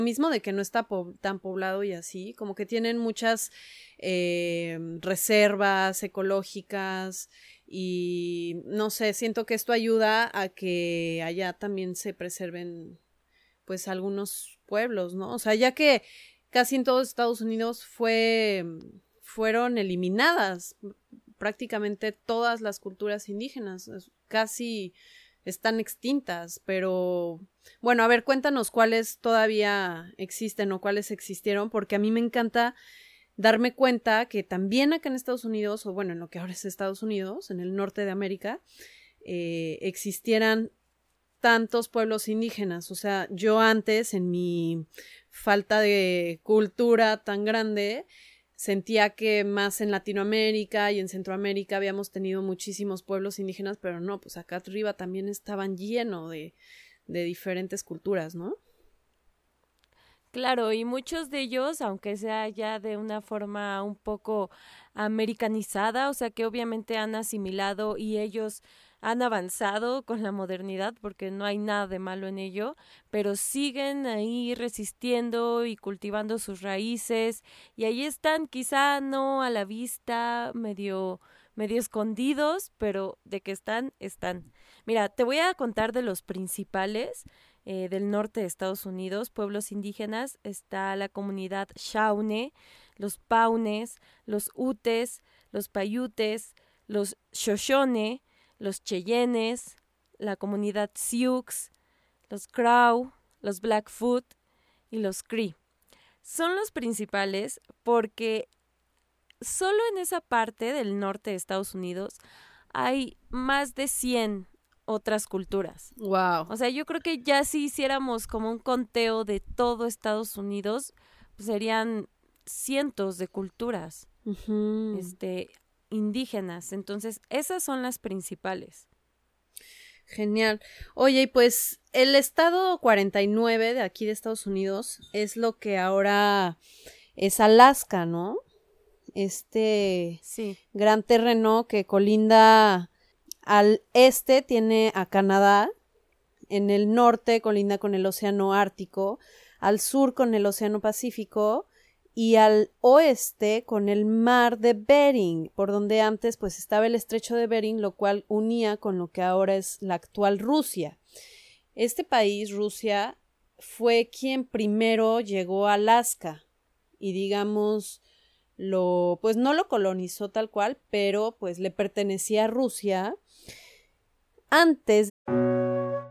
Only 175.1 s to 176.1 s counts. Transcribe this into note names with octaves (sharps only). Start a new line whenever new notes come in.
B2 C#5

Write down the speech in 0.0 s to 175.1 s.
mismo de que no está po- tan poblado y así, como que tienen muchas eh, reservas ecológicas y no sé, siento que esto ayuda a que allá también se preserven pues algunos pueblos, ¿no? O sea, ya que casi en todo Estados Unidos fue fueron eliminadas prácticamente todas las culturas indígenas, casi están extintas, pero bueno, a ver, cuéntanos cuáles todavía existen o cuáles existieron, porque a mí me encanta darme cuenta que también acá en Estados Unidos, o bueno, en lo que ahora es Estados Unidos, en el norte de América, eh, existieran tantos pueblos indígenas. O sea, yo antes, en mi falta de cultura tan grande, sentía que más en Latinoamérica y en Centroamérica habíamos tenido muchísimos pueblos indígenas, pero no, pues acá arriba también estaban lleno de, de diferentes culturas, ¿no? Claro, y muchos de ellos, aunque sea ya de una forma un poco americanizada, o sea que obviamente han asimilado y ellos han avanzado con la modernidad, porque no hay nada de malo en ello, pero siguen ahí resistiendo y cultivando sus raíces, y ahí están, quizá no a la vista, medio medio escondidos, pero de que están, están. Mira, te voy a contar de los principales eh, del norte de Estados Unidos, pueblos indígenas, está la comunidad Shawnee, los Paunes, los Utes, los Paiutes, los Shoshone, los Cheyennes, la comunidad Sioux, los Crow, los Blackfoot y los Cree. Son los principales porque solo en esa parte del norte de Estados Unidos hay más de 100 otras culturas. Wow. O sea, yo creo que ya si hiciéramos como un conteo de todo Estados Unidos, pues serían cientos de culturas este, indígenas. Entonces, esas son las principales. Genial. Oye, y pues el estado 49 de aquí de Estados Unidos es lo que ahora es Alaska, ¿no? Este Sí, gran terreno que colinda al este tiene a Canadá, en el norte colinda con el Océano Ártico, al sur con el Océano Pacífico y al oeste con el mar de Bering, por donde antes pues estaba el estrecho de Bering, lo cual unía con lo que ahora es la actual Rusia. Este país, Rusia, fue quien primero llegó a Alaska y digamos lo pues no lo colonizó tal cual, pero pues le pertenecía a Rusia antes